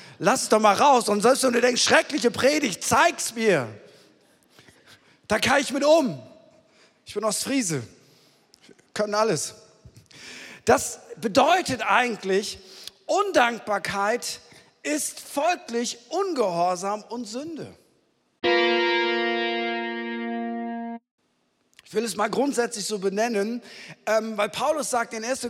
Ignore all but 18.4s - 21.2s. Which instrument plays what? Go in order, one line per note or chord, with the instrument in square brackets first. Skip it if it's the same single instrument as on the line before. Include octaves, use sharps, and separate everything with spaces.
[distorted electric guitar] A#3 A#4 [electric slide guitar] F4 B4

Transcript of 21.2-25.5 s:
Ich will es mal grundsätzlich so benennen, ähm, weil Paulus sagt in 1.